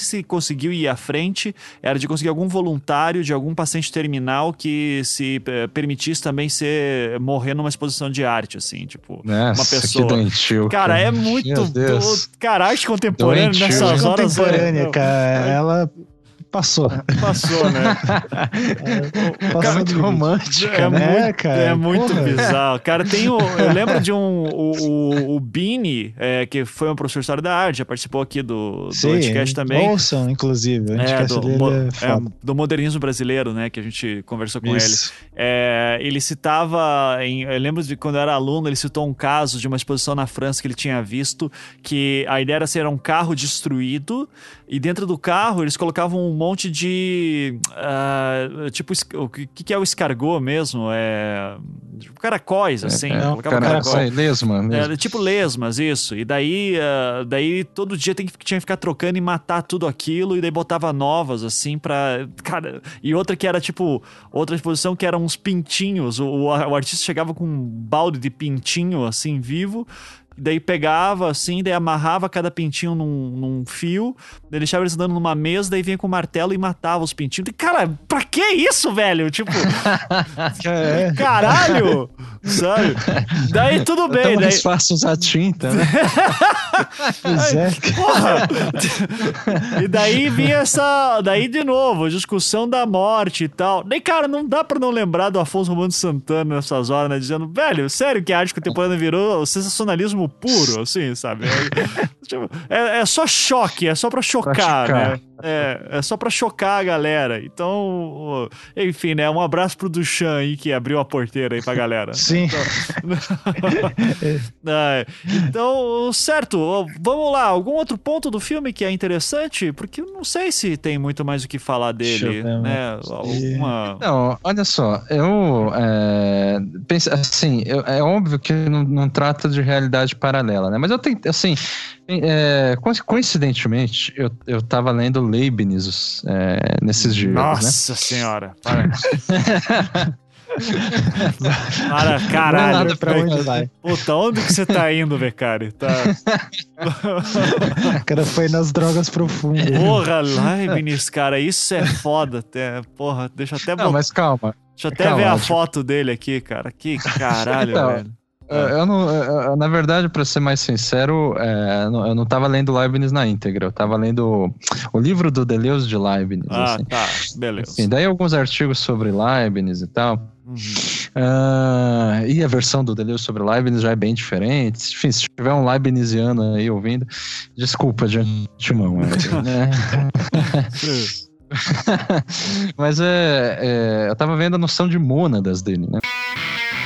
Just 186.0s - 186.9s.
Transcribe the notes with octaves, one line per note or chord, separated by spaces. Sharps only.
B3
C#2 E3
A#3
C2 B2